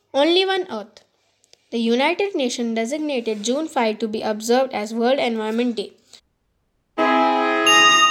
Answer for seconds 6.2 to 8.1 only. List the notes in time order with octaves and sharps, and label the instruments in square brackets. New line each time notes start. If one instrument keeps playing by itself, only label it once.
[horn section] C4 E4 G#4
[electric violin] D#6 A#6 [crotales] F7